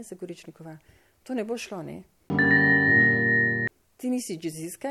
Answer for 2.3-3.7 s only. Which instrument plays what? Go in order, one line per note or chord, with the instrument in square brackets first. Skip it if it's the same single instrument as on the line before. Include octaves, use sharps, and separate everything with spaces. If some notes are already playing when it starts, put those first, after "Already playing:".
Already playing: [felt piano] F#2 D3 G3 A#3
[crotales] A6
A#6
[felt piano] A#2 G3 A#3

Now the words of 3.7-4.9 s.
Ti nisi jazzista